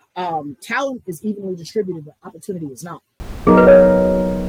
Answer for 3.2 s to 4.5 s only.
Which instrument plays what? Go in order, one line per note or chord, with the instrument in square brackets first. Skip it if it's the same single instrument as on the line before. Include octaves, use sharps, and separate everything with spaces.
[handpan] F#3 B3 D#4 A#4 [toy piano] G#4
[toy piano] B4
C#5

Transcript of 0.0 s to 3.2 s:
um, talent is evenly distributed, but opportunity is not.